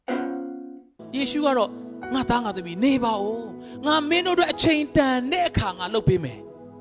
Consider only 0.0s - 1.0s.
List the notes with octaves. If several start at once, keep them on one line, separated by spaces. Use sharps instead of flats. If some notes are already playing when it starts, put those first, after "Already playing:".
B3 C#4 F4 B4 C5 F#5